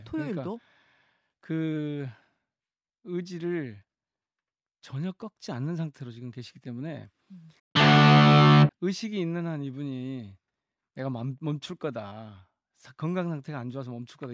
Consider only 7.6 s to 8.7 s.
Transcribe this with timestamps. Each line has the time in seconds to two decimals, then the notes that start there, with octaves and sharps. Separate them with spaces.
7.76 D2 D3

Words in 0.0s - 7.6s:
토요일도. 그러니까 그 의지를 전혀 꺾지 않는 상태로 지금 계시기 때문에 음.